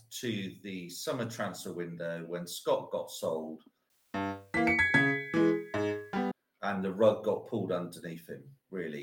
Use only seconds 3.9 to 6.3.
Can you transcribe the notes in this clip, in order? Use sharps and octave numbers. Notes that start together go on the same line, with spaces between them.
G2
E3 A#3 B6
C#7
G#6 B6
C#3 G#6 B6
E3 G#3
G#2
G3 B3